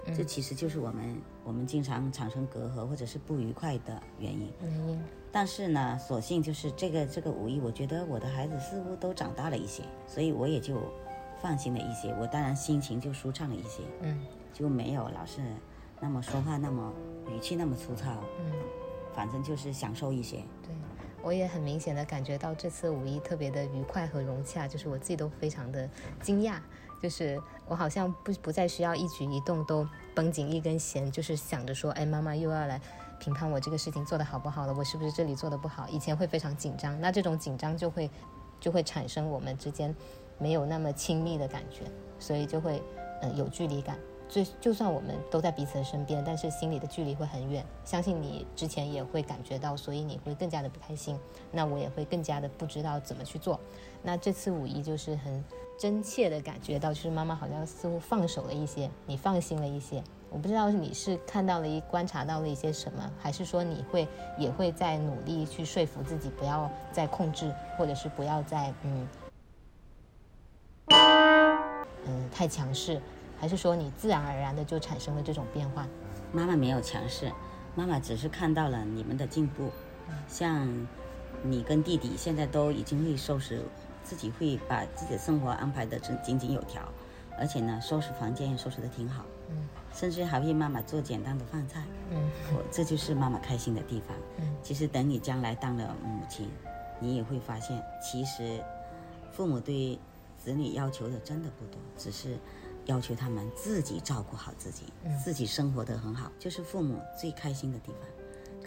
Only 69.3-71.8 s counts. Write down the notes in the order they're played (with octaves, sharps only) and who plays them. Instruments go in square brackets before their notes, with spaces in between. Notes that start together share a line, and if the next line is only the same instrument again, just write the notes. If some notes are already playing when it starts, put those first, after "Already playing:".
[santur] D4 B4 G5 [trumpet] D#4 [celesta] F#7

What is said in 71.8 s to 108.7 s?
嗯太强势，还是说你自然而然的就产生了这种变化？妈妈没有强势，妈妈只是看到了你们的进步，像你跟弟弟现在都已经会收拾，自己会把自己的生活安排的井井井有条，而且呢，收拾房间也收拾的挺好，嗯。甚至还为妈妈做简单的饭菜，嗯。我这就是妈妈开心的地方。嗯。其实等你将来当了母亲，你也会发现，其实父母对子女要求的真的不多，只是要求他们自己照顾好自己，嗯自己生活得很好，就是父母最开心的地方。